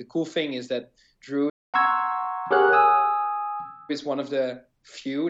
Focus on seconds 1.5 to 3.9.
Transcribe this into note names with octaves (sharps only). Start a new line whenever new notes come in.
F#5 A#5 C6 C#6 E6 G#6
G4 G#4 A#4 C#5 F#5 F#6
G#5 D#6 E6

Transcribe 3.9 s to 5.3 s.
is one of the few